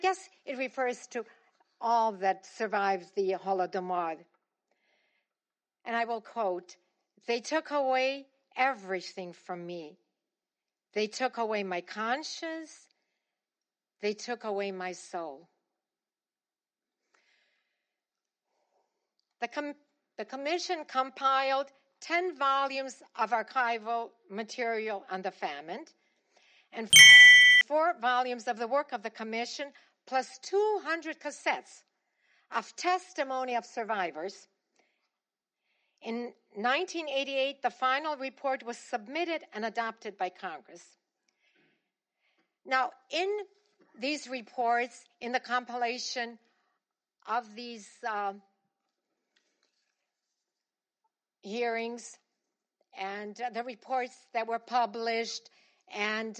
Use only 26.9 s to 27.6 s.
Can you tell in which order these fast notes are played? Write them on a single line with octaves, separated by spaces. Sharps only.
G7 C#7 B6